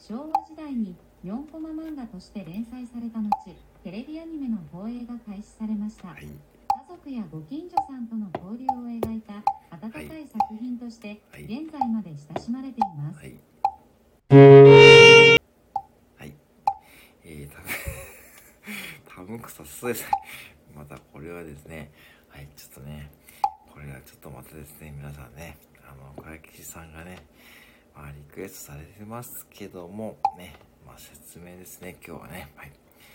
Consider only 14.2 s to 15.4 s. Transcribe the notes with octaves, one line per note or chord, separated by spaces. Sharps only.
C#3
A#4